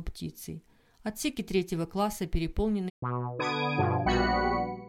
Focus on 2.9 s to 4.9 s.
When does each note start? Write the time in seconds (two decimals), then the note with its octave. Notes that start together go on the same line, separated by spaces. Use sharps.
3.02 B2
3.39 D3 B3 D#6 G#6 D7
3.78 G2 B2 F3
4.05 A#1 G3 B3 F#4 B5 C#7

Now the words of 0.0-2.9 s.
птицей. Отсеки третьего класса переполнены